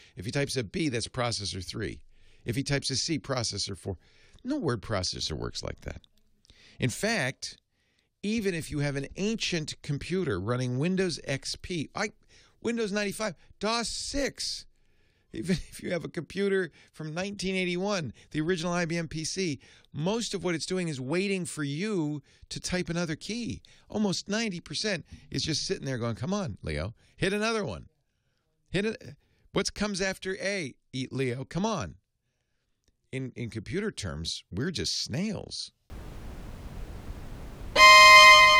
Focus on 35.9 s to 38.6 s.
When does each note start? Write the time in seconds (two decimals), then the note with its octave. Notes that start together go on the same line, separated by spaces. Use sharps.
37.78 D#5 C6